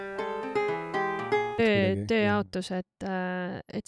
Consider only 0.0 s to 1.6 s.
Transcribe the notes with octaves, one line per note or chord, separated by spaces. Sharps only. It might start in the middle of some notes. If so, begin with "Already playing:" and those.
Already playing: G3
G#3 A4
C4
G#4
E3
G#3 G4
A#2
G#4